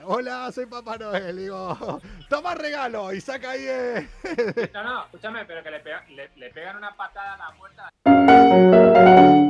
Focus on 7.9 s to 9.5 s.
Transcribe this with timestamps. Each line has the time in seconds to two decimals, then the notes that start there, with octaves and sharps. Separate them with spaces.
8.06 F#2 F5
8.28 A#3 F#5
8.50 F#3
8.72 A#3 E5
8.83 E5
8.95 F#3 F5
9.06 F#5
9.17 D3 F#5